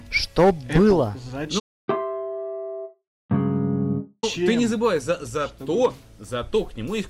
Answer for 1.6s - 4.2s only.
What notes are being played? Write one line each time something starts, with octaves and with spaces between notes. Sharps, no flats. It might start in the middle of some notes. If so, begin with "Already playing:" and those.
G4 E5 C6
G2 C#3 F#3 G#3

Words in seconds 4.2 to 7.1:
Ну, ты не забывай, за, за то, зато к нему есть